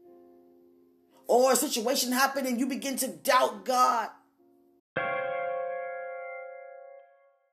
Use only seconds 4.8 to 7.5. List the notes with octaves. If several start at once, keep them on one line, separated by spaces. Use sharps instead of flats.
C5 C#5 F5 G5 C#6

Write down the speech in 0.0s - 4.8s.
Or a situation happened and you begin to doubt God.